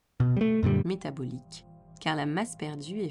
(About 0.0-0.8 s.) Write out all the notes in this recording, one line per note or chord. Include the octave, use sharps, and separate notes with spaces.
B2
G3 A3
F#2 A#2 D3 G3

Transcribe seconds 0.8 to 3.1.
métabolique, car la masse perdue est